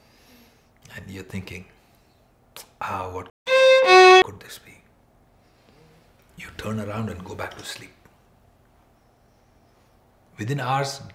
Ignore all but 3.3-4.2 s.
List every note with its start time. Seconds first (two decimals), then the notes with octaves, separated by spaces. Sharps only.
3.48 C5
3.85 F#4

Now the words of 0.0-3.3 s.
And you're thinking, ah, what